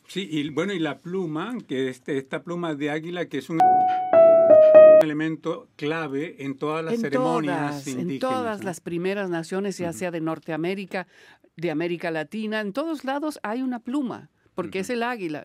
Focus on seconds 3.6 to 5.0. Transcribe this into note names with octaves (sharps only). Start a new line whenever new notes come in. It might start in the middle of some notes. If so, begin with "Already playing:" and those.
Already playing: F#5
E5
D#5
D#5